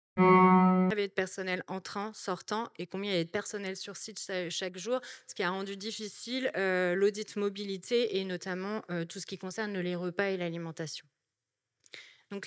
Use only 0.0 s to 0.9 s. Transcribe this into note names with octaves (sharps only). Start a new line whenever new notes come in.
F#3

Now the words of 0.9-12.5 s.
avait de personnel entrant, sortant et combien il y avait de personnel sur site chaque jour, ce qui a rendu difficile euh, l'audit mobilité et notamment tout ce qui concerne les repas et l'alimentation. Donc